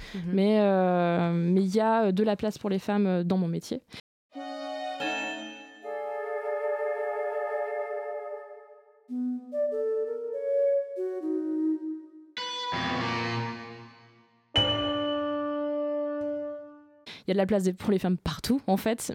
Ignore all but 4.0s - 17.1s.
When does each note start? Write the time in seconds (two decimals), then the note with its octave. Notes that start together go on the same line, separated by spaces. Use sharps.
4.35 C#4 D#5 F#5
5.00 A3 C#4 D#4 A6 E7 G7
5.83 G#4 A4 D5 F5
9.09 B3
9.53 D5
9.72 A4
10.07 A#4
10.33 C#5
10.97 F#4
11.22 D#4
12.38 B4
12.73 F2 B2
13.00 A#2
14.56 D4 F#7